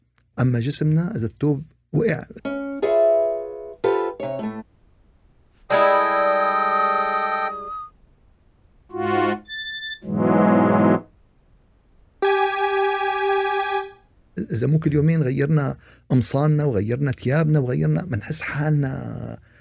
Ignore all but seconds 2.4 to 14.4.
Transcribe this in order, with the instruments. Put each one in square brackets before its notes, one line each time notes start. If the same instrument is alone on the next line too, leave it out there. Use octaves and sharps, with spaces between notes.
[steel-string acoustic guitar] C#4
F4 G#4 B4 C#5 E5
F4 G4 A4 B4 C5
C3 C#5
A2 A3
[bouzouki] G3 G#3 E4 [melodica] A4 D#5 G5 [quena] D#6
[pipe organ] G#2 F4 F#4
A6
G#2 B2 E3 F#3 G#3
[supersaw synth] G4 G#5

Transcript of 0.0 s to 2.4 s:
أما جسمنا إذا التوب وقع